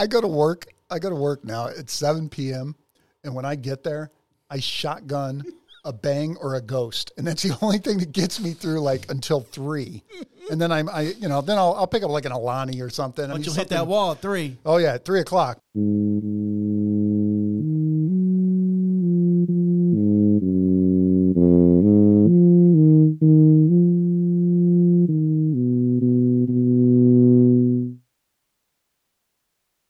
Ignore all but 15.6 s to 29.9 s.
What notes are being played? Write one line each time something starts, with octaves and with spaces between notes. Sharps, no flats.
G#2
G#2
D#3
F#3
F3
F3
G#2
F#2
F2
G#2
F3
D#3
D#3
F3
D#3
B2
B2
B2